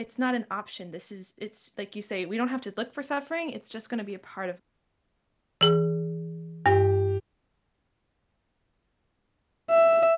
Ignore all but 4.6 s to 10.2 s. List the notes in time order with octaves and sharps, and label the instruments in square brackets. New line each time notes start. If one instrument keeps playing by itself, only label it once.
[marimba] E3 G#4
[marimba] G2 [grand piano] G4
[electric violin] E5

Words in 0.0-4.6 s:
it's not an option. This is it's like you say, we don't have to look for suffering. It's just going to be a part of